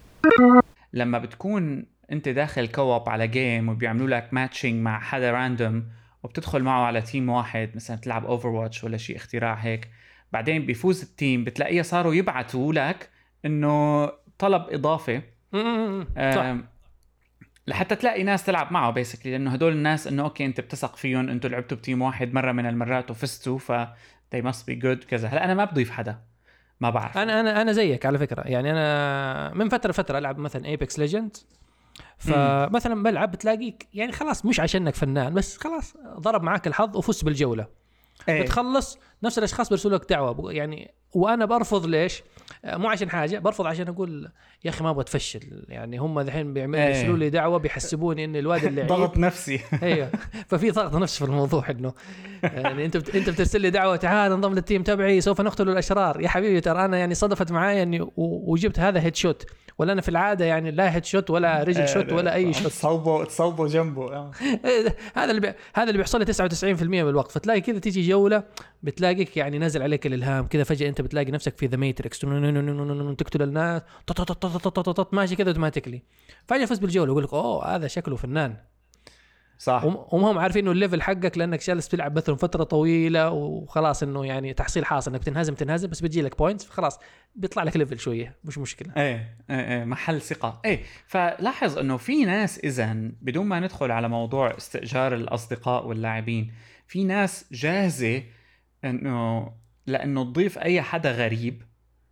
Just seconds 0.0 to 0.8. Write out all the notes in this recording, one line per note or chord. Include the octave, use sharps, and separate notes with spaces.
D#4
A#4
B3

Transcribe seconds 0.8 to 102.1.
لما بتكون أنت داخل co-op على game وبيعملوا لك matching مع حدا random وبتدخل معه على team واحد مثلا تلعب Overwatch ولا شيء اختراع هيك بعدين بيفوز ال team بتلاقيه صاروا يبعثوا لك إنه طلب اضافي صح. لحتى تلاقي ناس تلعب معه basically لأنه هدول الناس إنه okay أنت بتثق فيهم أنتم لعبتوا ب team واحد مرة من المرات وفزتوا ف they must be good كذا. هلأ أنا ما بضيف حدا. ما بعرف. أنا أنا أنا زيك على فكرة. يعني أنا من فترة فتره ألعب مثلا Apex Legends فمثلا بلعب بتلاقيك يعني خلاص مش عشانك فنان بس خلاص ضرب معاك الحظ وفزت بالجولة. إيه. بتخلص نفس الأشخاص بيرسلوا لك دعوة. يعني وأنا برفض ليش؟ آه، مو عشان حاجة برفض عشان أقول يا أخي ما أبغى أتفشل. يعني هم الحين بيعملوا إيه. يرسلوا لي دعوة بيحسبوني ان الواد اللي ضغط نفسي. أيوه ففي ضغط نفسي في الموضوع إنه يعني أنت بت... أنت بترسل لي دعوة تعال انضم لل team تبعي سوف نقتل الأشرار. يا حبيبي ترى أنا يعني صدفت معايا إني وجبت هذا headshot ولا أنا في العادة يعني لا headshot ولا رجل shot ولا أي shot تصوبه تصوبه جنبه. آه. إيه، هذا اللي بي... هذا اللي بيحصل لي 99% من الوقت فتلاقي كذا تيجي جولة بتلاقيك يعني نازل عليك الإلهام. كذا فجأة أنت بتلاقي نفسك في The Matrix تقتل الناس. ماشي كذا automatically. فجأة فزت بالجولة يقول لك أوه هذا شكله فنان. صح. وهم عارفين إنه ال level حقك لأنك جالس تلعب مثلا فترة طويلة وخلاص إنه يعني تحصيل حاصل إنك تنهزم تنهزم بس بتجي لك points فخلاص بيطلع لك level شوية مش مشكلة. إيه إيه, إيه محل ثقة. إيه فلاحظ إنه في ناس اذا بدون ما ندخل على موضوع استئجار الأصدقاء واللاعبين في ناس جاهزة إنه لأنه تضيف أي حدا غريب